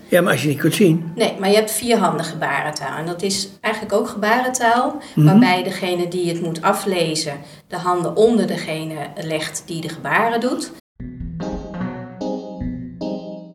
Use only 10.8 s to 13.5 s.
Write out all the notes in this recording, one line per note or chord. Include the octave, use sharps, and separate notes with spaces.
B2 E3
E3
F3 G3 C4 D#4 G#4
F3
E3
F3
B2 F#3
G3 C4 D#4 G#4
B2 F3
G3 C4 D#4 G#4